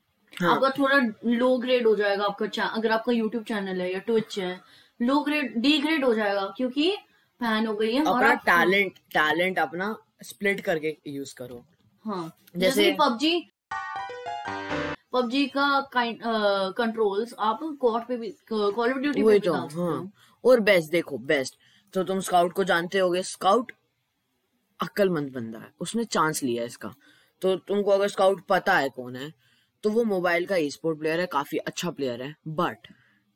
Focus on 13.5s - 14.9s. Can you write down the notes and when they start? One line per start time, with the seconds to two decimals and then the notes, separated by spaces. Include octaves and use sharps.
13.71 G5 A5 C#6 D6 F#6 A#6
13.96 G5 B5
14.09 B4
14.26 F5 G#5
14.45 G2 G5 A#5 G6
14.69 G1 F2 D#3 D4 B4 C5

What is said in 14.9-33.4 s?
पबजी का कंट्रोल्स आप कोर्ट पे भी कॉल ऑफ़ ड्यूटी पे भी तो हाँ। और बेस्ट देखो बेस्ट तो तुम स्काउट को जानते होगे स्काउट अक्लमंद बंदा है उसने चांस लिया इसका। तो तुमको अगर स्काउट पता है कौन है तो वो मोबाइल का ई स्पोर्ट प्लेयर है काफ़ी अच्छा प्लेयर है बट